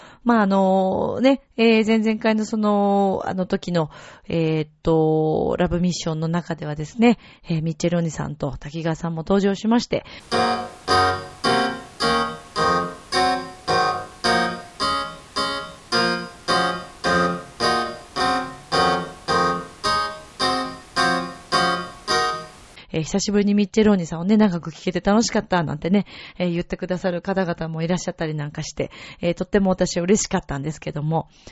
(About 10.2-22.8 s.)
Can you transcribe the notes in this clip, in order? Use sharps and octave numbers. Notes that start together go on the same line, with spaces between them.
G#2 F#3 A#3
F#2 C#3 G#3 D#4 F#4
C3 F#3 A#3 C#4
D#3 A#3 C#4 G#4
F2 D#3 G#3
F#3 C4 F#4 C#5
G#2 D#3 F#3
F3 A#3 D#4 F#4 C#5
G#3 C#4 G#4
G#3 C#4 G#4
F3 A#3 F4
F3 G#3 C#4 F#4
F2 C#3 F3 G#3
A#2 G#3 D#4 F#4
C#3 F#3 C4
F2 D#3 F#3 C#4 G#4
F2 D#3 G#3
G#3 D#4 G#4 C#5
G#3 C4 F#4 C5
F3 C4 F#4 C#5
F3 G#3 C#4 F#4 C#5
G#3 D#4 F#4 A#4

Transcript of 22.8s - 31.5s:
えー、久しぶりにミッチェローニさんをね、長く聞けて楽しかったなんてね、えー、言ってくださる方々もいらっしゃったりなんかして、えー、とっても私は嬉しかったんですけども、